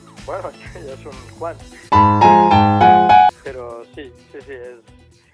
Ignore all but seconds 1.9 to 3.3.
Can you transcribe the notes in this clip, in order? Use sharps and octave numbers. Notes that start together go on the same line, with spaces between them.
G#2 A5 B5
F3 G#3 G#5 A#5
G#2 G5 A5
F3 G#3 F#5 G#5
F#5 G#5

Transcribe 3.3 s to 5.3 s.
però sí, sí, sí, és,